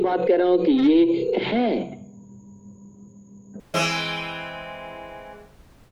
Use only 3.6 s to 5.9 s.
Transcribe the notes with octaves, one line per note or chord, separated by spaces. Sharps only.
E3 G#3 C4